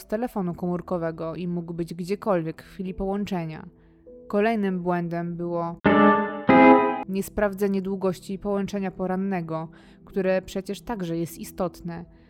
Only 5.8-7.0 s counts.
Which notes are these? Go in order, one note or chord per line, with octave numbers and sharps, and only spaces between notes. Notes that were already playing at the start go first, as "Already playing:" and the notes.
G#3 D4 A4 D5
C4 E4 G#4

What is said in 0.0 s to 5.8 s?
telefonu komórkowego i mógł być gdziekolwiek w chwili połączenia. Kolejnym błędem było